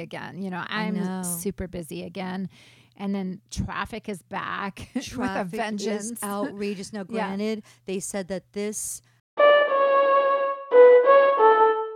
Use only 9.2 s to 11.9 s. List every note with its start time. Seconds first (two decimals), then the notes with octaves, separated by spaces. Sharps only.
9.38 D5
9.72 C#5
10.72 B4
11.05 C#5
11.39 A4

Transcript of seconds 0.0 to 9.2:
again. You know, I'm know. super busy again, and then traffic is back with a traffic vengeance. is outrageous. Now, Yeah. granted, they said that this